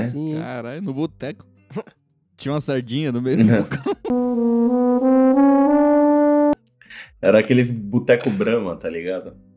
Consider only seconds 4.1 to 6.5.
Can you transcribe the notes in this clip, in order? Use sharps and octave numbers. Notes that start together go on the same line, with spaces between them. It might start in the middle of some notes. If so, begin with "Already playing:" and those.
Already playing: B3
A#3
B3
C4
C#4
D4